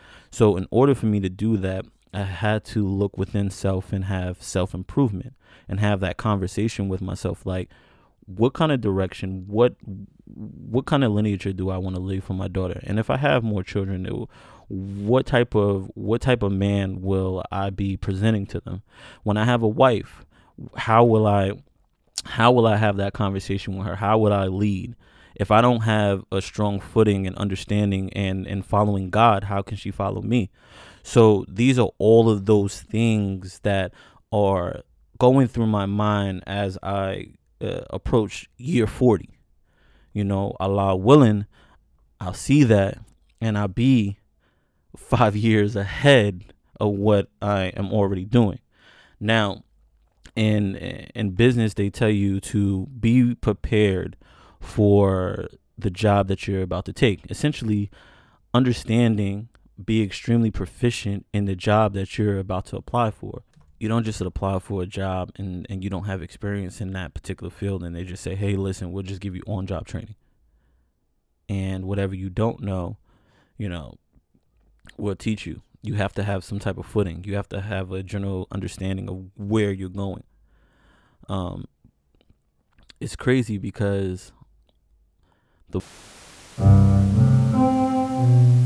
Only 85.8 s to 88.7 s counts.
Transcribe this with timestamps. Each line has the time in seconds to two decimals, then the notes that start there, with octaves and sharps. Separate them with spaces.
86.58 C2 G2
87.10 A2 C3
87.55 C4
88.14 B2